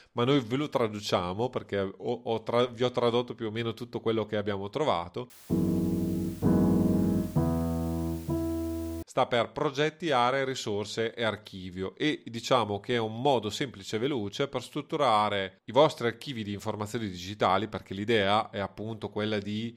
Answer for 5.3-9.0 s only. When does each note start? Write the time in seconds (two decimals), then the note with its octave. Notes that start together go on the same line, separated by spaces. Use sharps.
5.50 G#1 F#2 E3 G#3 B3
6.42 G#1 F#2 E3 G#3 B3
7.35 E2 E3 B3 E4
8.28 E2 E3 B3 E4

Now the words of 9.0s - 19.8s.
Sta per progetti, aree, risorse e archivio e diciamo che è un modo semplice e veloce per strutturare i vostri archivi di informazioni digitali perché l'idea è appunto quella di,